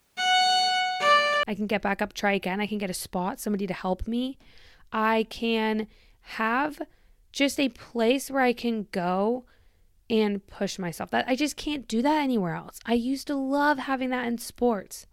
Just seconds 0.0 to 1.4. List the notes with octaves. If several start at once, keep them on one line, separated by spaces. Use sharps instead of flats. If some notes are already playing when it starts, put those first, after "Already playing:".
F#5
D5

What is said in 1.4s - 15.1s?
I can get back up, try again. I can get a spot, somebody to help me. I can have just a place where I can go and push myself. That I just can't do that anywhere else. I used to love having that in sports.